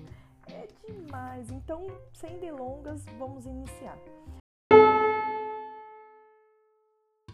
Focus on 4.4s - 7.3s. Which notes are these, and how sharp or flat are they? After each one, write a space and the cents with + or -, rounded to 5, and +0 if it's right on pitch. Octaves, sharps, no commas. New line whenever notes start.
A4 -30